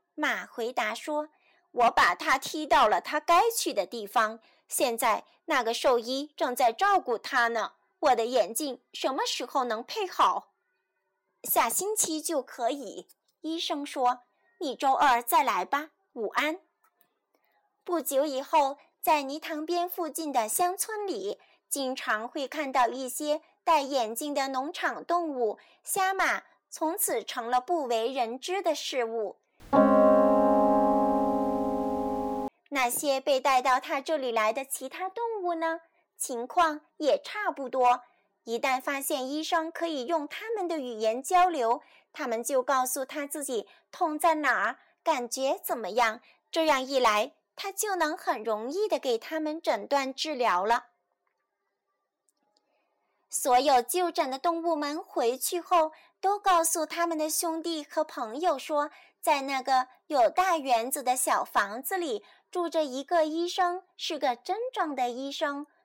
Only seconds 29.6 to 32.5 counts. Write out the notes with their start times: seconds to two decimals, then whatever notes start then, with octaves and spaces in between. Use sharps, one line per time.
29.73 G#3 C4 C#4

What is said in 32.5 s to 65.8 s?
那些被带到他这里来的其他动物呢？情况也差不多。一旦发现医生可以用他们的语言交流，他们就告诉他自己痛在哪儿，感觉怎么样。这样一来，他就能很容易的给他们诊断治疗了。所有就诊的动物们回去后，都告诉他们的兄弟和朋友说，在那个有大园子的小房子里住着一个医生，是个真正的医生。